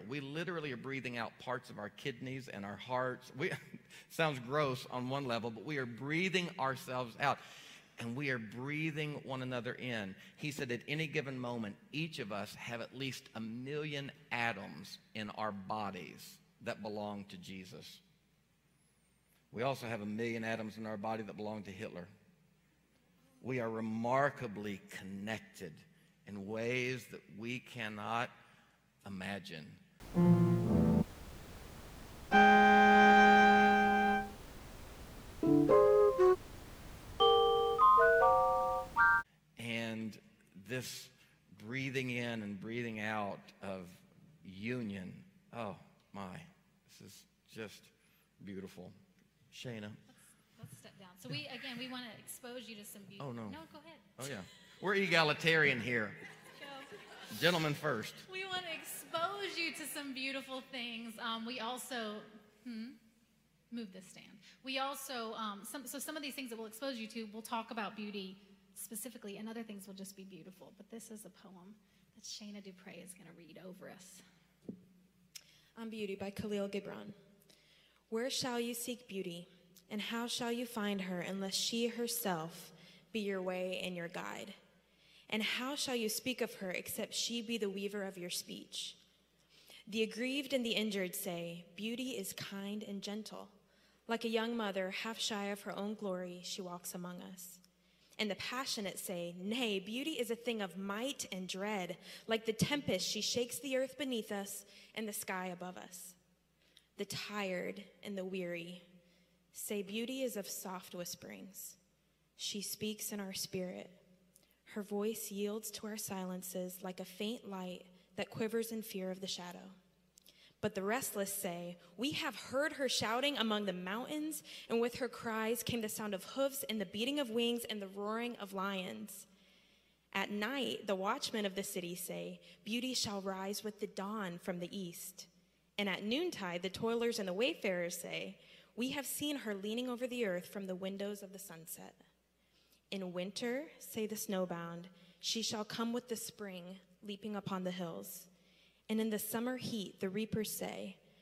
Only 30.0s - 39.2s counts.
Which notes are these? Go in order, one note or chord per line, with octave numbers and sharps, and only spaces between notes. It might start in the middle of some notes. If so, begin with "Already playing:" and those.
A#2 E3 F3
F1 E2 G3 A3
G#3 G5
D3 E4
G#4 C5 D5 C6
F#4
G#4 A#4 G5 D6 G7
C6 D#6
A#4 E5 F#6
C5 F#5 A#5 D6
A#5 D6 F6 G6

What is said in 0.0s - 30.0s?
We literally are breathing out parts of our kidneys and our hearts. We, sounds gross on one level, but we are breathing ourselves out. And we are breathing one another in. He said at any given moment, each of us have at least a million atoms in our bodies that belong to Jesus. We also have a million atoms in our body that belong to Hitler. We are remarkably connected in ways that we cannot imagine.